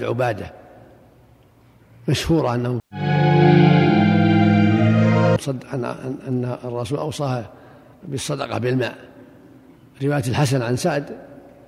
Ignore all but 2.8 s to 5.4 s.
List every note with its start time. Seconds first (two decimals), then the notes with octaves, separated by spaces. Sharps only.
2.90 G2 D3 F3 F#5 G#5
3.33 F5 G5
3.76 G#2 E3
4.62 A2 E3 D#5 F5
4.91 A#4 C5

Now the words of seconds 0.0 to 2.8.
عبادة مشهورة أنه